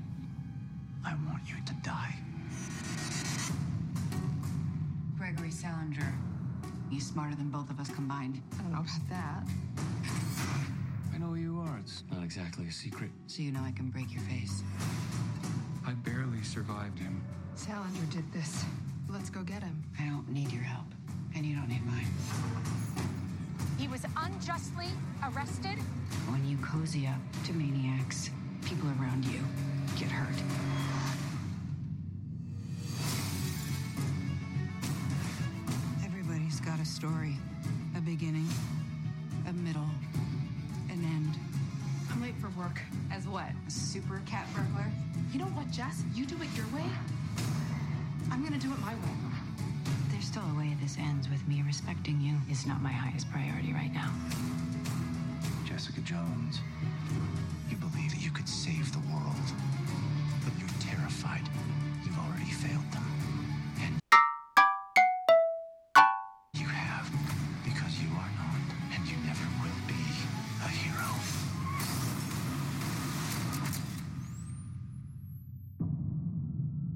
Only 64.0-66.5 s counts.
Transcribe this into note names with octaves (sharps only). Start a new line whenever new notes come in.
A#5 D6 E6 A#6 C7
G5 B5 D6 G#6
F#5 C7 C#7
E5
G5 A5 B5 C#6 F#6